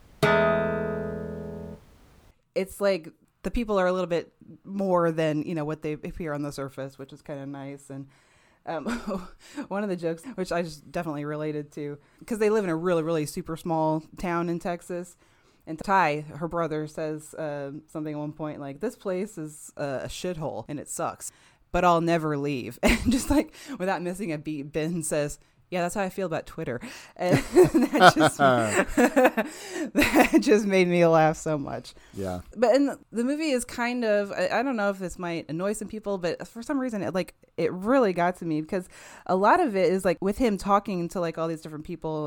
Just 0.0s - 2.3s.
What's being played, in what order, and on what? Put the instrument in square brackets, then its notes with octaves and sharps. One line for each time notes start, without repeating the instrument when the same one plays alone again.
[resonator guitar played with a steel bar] E2 G#3 A3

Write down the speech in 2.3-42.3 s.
it's like the people are a little bit more than you know what they appear on the surface, which is kind of nice. And um, one of the jokes, which I just definitely related to, because they live in a really really super small town in Texas. And Ty, her brother, says uh, something at one point like, "This place is uh, a shithole and it sucks, but I'll never leave." And just like without missing a beat, Ben says, "Yeah, that's how I feel about Twitter," and that just that just made me laugh so much. Yeah. But the, the movie is kind of I, I don't know if this might annoy some people, but for some reason it like it really got to me because a lot of it is like with him talking to like all these different people